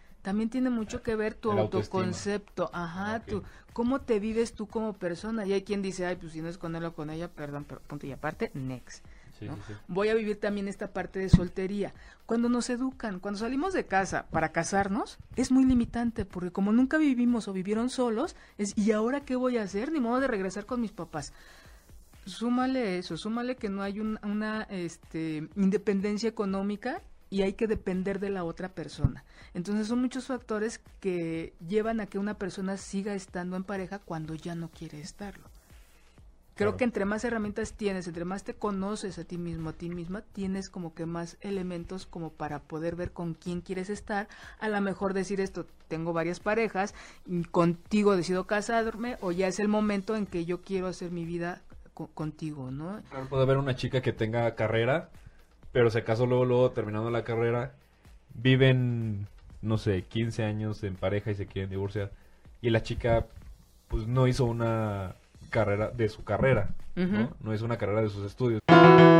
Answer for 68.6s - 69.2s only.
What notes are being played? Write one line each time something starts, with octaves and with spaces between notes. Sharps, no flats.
E3 F4
E3 F#4
E3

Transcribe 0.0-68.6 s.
También tiene mucho que ver tu El autoconcepto, ajá, okay. tu, cómo te vives tú como persona. Y hay quien dice, ay, pues si no es con él o con ella, perdón, pero punto y aparte, next. Sí, ¿no? sí, sí. Voy a vivir también esta parte de soltería. Cuando nos educan, cuando salimos de casa para casarnos, es muy limitante, porque como nunca vivimos o vivieron solos, es, ¿y ahora qué voy a hacer? Ni modo de regresar con mis papás súmale eso, súmale que no hay un, una este, independencia económica y hay que depender de la otra persona. Entonces son muchos factores que llevan a que una persona siga estando en pareja cuando ya no quiere estarlo. Creo claro. que entre más herramientas tienes, entre más te conoces a ti mismo, a ti misma, tienes como que más elementos como para poder ver con quién quieres estar. A lo mejor decir esto, tengo varias parejas, contigo decido casarme o ya es el momento en que yo quiero hacer mi vida contigo, ¿no? Claro, puede haber una chica que tenga carrera, pero se casó luego, luego terminando la carrera, viven, no sé, 15 años en pareja y se quieren divorciar. Y la chica, pues no hizo una carrera de su carrera, uh -huh. ¿no? No hizo una carrera de sus estudios.